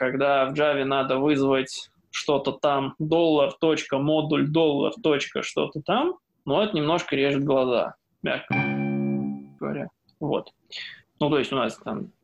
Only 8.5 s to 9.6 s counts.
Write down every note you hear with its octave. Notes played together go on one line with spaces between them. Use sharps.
C#2 G5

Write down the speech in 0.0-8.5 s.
когда в Java надо вызвать что-то там, доллар, точка, модуль, доллар, точка, что-то там, ну, это немножко режет глаза, мягко